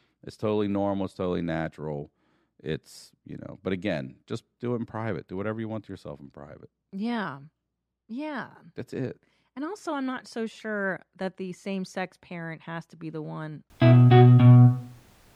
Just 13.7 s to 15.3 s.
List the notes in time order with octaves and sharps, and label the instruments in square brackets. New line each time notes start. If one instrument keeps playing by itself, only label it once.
[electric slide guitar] B2 E4
B2 F#4
B2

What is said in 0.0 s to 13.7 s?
it's totally normal. It's totally natural. It's, you know, but again, just do it in private. Do whatever you want to yourself in private. Yeah. Yeah. That's it. And also, I'm not so sure that the same sex parent has to be the one.